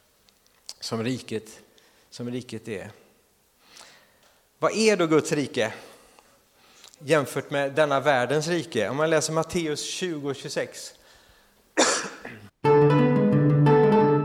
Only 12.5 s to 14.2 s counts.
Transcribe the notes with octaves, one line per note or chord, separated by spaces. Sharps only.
D3 A4
D3
B4
B3
G#3
D3
D3
B3 A4
G#3
A4
D3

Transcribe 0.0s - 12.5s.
som riket, som riket är. Vad är då Guds rike jämfört med denna världens rike? Om man läser Matteus 20 och 26.